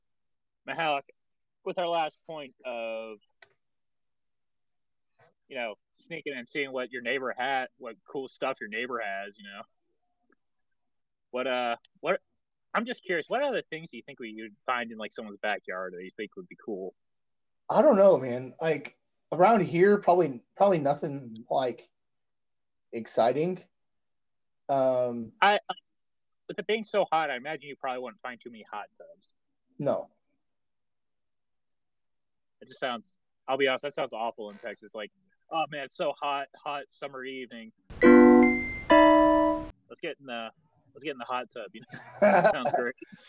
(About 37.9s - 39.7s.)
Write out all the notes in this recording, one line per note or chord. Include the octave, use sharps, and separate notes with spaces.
B3 D4 F4 B4 B6
C7
D#4 D5 E5 B5 A6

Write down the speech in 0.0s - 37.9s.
Mahalik, with our last point of, you know, sneaking and seeing what your neighbor had, what cool stuff your neighbor has, you know, what uh, what? I'm just curious. What other things do you think we would find in like someone's backyard that you think would be cool? I don't know, man. Like around here, probably probably nothing like exciting. Um, I, with it being so hot, I imagine you probably wouldn't find too many hot tubs. no, It just sounds. I'll be honest. That sounds awful in Texas. Like, oh man, it's so hot, hot summer evening.